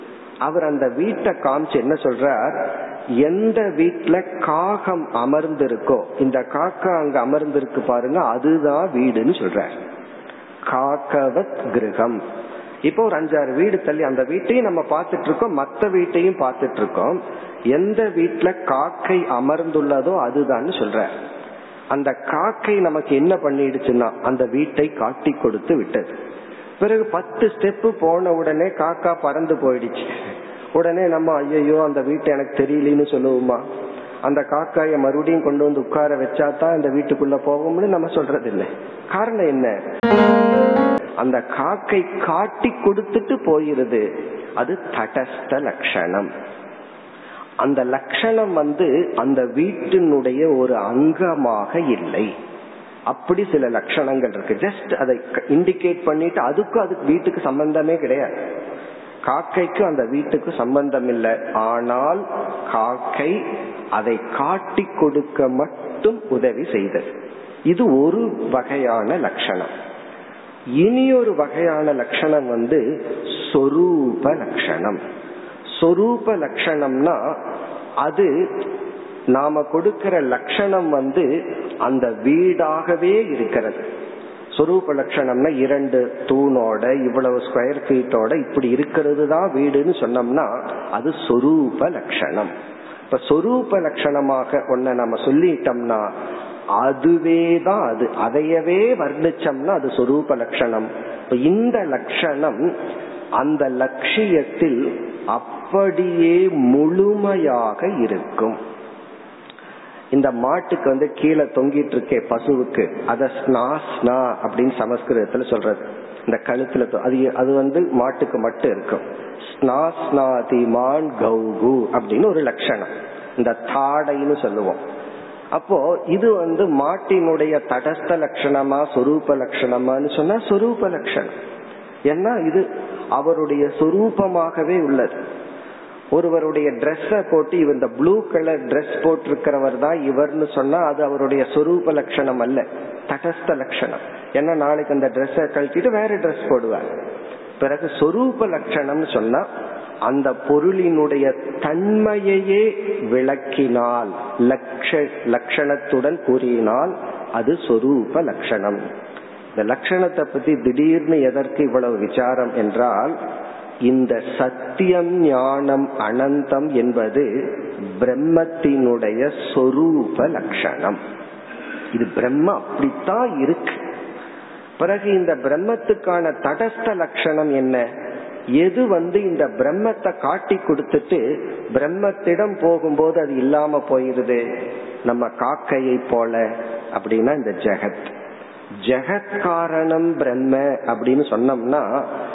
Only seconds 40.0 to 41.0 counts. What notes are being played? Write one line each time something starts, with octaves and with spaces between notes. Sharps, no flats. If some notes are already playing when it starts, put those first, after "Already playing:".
A#3
G#3
A#3
A#3
C4
C#4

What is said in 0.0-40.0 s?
அவர் அந்த வீட்டை காமிச்சு என்ன சொல்றார்? எந்த வீட்டுல காகம் அமர்ந்திருக்கோ இந்த காக்கா அங்க அமர்ந்திருக்கு பாருங்க அதுதான் வீடுன்னு சொல்றார். காக்கவத் கிரகம். இப்போ ஒரு அஞ்சாறு வீடு தள்ளி அந்த வீட்டையும் நம்ம பார்த்துட்டு இருக்கோம் மற்ற வீட்டையும் பார்த்துட்டு இருக்கோம் எந்த வீட்டுல காக்கை அமர்ந்துள்ளதோ அதுதான் சொல்ற அந்த காக்கை நமக்கு என்ன பண்ணிடுச்சுன்னா அந்த வீட்டை காட்டி கொடுத்து விட்டது. பிறகு பத்து ஸ்டெப்பு போன உடனே காக்கா பறந்து போயிடுச்சு. உடனே நம்ம ஐயோ அந்த வீட்டை எனக்கு தெரியலன்னு சொல்லுவோமா? அந்த காக்காய மறுபடியும் கொண்டு வந்து உட்கார வச்சா தான் இந்த வீட்டுக்குள்ள போகும்னு நம்ம சொல்றது இல்லை காரணம் என்ன?